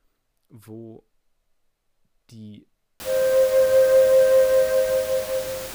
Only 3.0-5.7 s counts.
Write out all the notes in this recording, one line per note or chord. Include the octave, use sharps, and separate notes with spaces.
C5 D#5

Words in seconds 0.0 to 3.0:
wo die